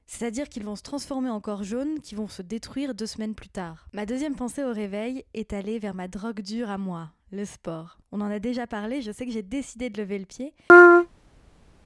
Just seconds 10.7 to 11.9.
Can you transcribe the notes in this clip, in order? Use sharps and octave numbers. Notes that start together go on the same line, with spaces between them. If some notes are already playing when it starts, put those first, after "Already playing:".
Already playing: F4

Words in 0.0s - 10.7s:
C'est-à-dire qu'ils vont se transformer en corps jaunes qui vont se détruire deux semaines plus tard. Ma deuxième pensée au réveil est allée vers ma drogue dure à moi, le sport. On en a déjà parlé, je sais que j'ai décidé de lever le pied,